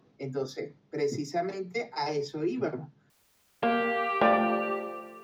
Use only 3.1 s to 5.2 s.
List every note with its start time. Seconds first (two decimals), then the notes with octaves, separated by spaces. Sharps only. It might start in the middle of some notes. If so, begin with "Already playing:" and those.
3.63 A#3 G4
4.21 F3 A3 D5 G5